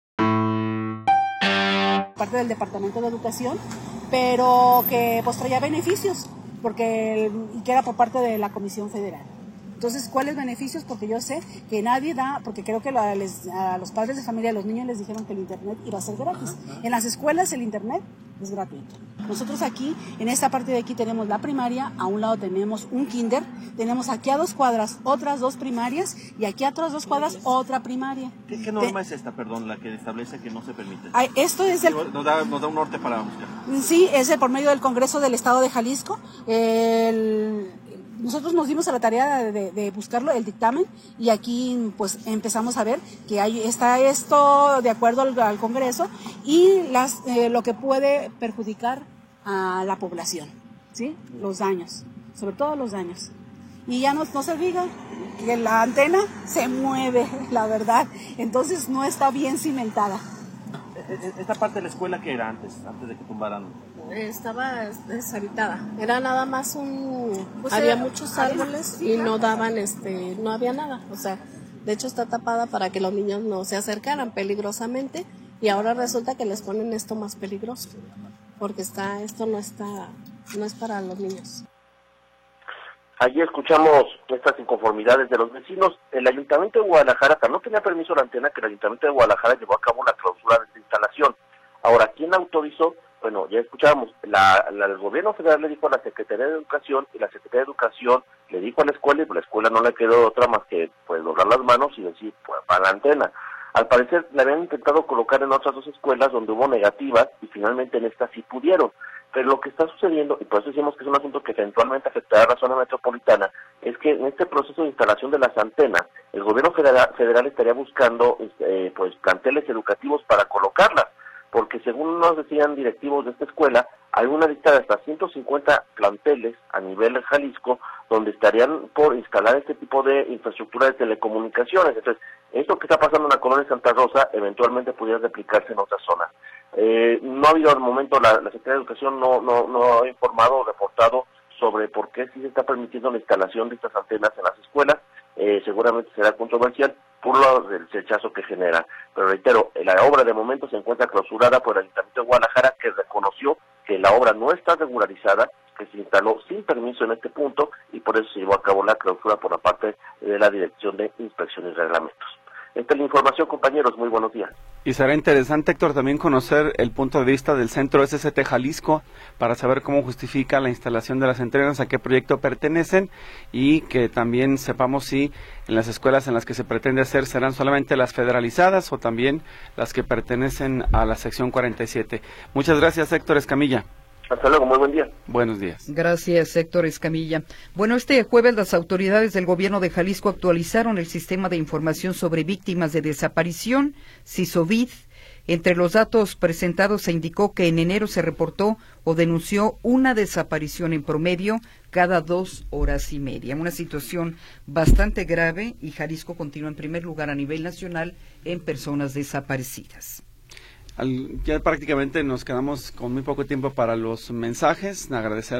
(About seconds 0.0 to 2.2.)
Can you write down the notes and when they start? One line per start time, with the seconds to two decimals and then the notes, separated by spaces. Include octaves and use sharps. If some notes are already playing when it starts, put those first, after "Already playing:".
0.19 A2
1.08 G5
1.43 G2 G3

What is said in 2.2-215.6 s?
parte del Departamento de Educación pero que pues traía beneficios. porque y que era por parte de la Comisión Federal. Entonces, ¿cuáles beneficios? Porque yo sé que nadie da, porque creo que a, los padres de familia, a los niños les dijeron que el Internet iba a ser gratis. En las escuelas el Internet es gratuito. Nosotros aquí, en esta parte de aquí tenemos la primaria, a un lado tenemos un kinder, tenemos aquí a dos cuadras otras dos primarias y aquí a otras dos cuadras otra primaria. ¿Qué, norma es esta, perdón, la que establece que no se permite? esto es el... Nos da, nos da un norte para... Sí, es el por medio del Congreso del Estado de Jalisco. El, nosotros nos dimos a la tarea de, buscarlo, el dictamen, y aquí pues empezamos a ver que hay, está esto de acuerdo al, Congreso y las, eh, lo que puede perjudicar a la población, ¿sí? Los daños, sobre todo los daños. Y ya no, no se diga que la antena se mueve, la verdad, entonces no está bien cimentada. E, e, esta parte de la escuela que era antes, antes de que tumbaran estaba deshabitada. Era nada más un... Pues había muchos árboles y no daban, este, no había nada. O sea, de hecho está tapada para que los niños no se acercaran peligrosamente y ahora resulta que les ponen esto más peligroso porque está, esto no está, no es para los niños. Allí escuchamos estas inconformidades de los vecinos. El Ayuntamiento de Guadalajara no tenía permiso la antena que el Ayuntamiento de Guadalajara llevó a cabo la clausura de esta instalación. Ahora, ¿quién autorizó? Bueno, ya escuchamos, la, el gobierno federal le dijo a la Secretaría de Educación y la Secretaría de Educación le dijo a la escuela y pues la escuela no le quedó otra más que pues doblar las manos y decir, pues para la antena. Al parecer le habían intentado colocar en otras dos escuelas donde hubo negativas y finalmente en esta sí pudieron. Pero lo que está sucediendo, y por eso decimos que es un asunto que eventualmente afectará a la zona metropolitana, es que en este proceso de instalación de las antenas, el gobierno federal, federal estaría buscando este, pues planteles educativos para colocarlas porque según nos decían directivos de esta escuela, hay una lista de hasta 150 planteles a nivel de Jalisco donde estarían por instalar este tipo de infraestructura de telecomunicaciones. Entonces, esto que está pasando en la colonia Santa Rosa eventualmente pudiera replicarse en otras zonas. Eh, no ha habido al momento, la, la Secretaría de Educación no, no, no ha informado o reportado sobre por qué sí se está permitiendo la instalación de estas antenas en las escuelas. Eh, seguramente será controversial, por lo del rechazo que genera. Pero reitero, la obra de momento se encuentra clausurada por el Ayuntamiento de Guadalajara, que reconoció que la obra no está regularizada, que se instaló sin permiso en este punto y por eso se llevó a cabo la clausura por la parte de la Dirección de Inspección y Reglamentos. Esta es la información, compañeros. Muy buenos días. Y será interesante, Héctor, también conocer el punto de vista del Centro SST Jalisco para saber cómo justifica la instalación de las entrenas, a qué proyecto pertenecen y que también sepamos si en las escuelas en las que se pretende hacer serán solamente las federalizadas o también las que pertenecen a la sección 47. Muchas gracias, Héctor Escamilla. Hasta luego, muy buen día. Buenos días. Gracias, Héctor Escamilla. Bueno, este jueves las autoridades del gobierno de Jalisco actualizaron el sistema de información sobre víctimas de desaparición, CISOVID. Entre los datos presentados se indicó que en enero se reportó o denunció una desaparición en promedio cada dos horas y media. Una situación bastante grave y Jalisco continúa en primer lugar a nivel nacional en personas desaparecidas ya prácticamente nos quedamos con muy poco tiempo para los mensajes. Agradecer